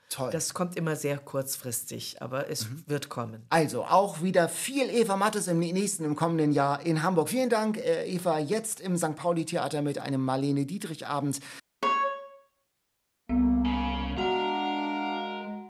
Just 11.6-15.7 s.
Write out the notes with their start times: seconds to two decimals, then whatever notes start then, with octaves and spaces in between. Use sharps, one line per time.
11.83 C#5
13.29 C2 A#3 B3
13.65 C#3
14.17 G#3 D4 F#4 A#4 F5 F#5 A#5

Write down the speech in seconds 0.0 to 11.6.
Toll. Mhm. Das kommt immer sehr kurzfristig, aber es wird kommen. Also auch wieder viel Eva Mattes im nächsten, im kommenden Jahr in Hamburg. Vielen Dank, äh, Eva. Jetzt im St. Pauli Theater mit einem Marlene Dietrich Abend.